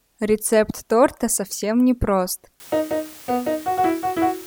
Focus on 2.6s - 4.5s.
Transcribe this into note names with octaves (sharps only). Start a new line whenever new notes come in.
D#4
D#4
B3
D#4
F#4
F#4
E4
F#4
E4
F#4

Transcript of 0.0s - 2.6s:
Рецепт торта совсем непрост.